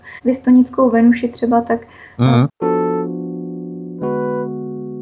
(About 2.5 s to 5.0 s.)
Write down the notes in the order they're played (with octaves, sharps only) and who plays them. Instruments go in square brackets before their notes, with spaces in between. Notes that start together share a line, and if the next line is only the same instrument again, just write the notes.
[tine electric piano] F3 B3 D4 F#4 [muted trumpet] A4
[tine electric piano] D3 G#3 B3 F#4 [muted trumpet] B4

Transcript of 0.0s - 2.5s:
vystonickou Venuši třeba, tak mm.